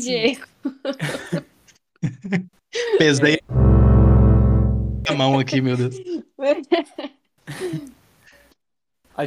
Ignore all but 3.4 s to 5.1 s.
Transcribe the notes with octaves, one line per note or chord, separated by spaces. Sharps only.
C2 A2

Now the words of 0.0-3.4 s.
Diego. Pesei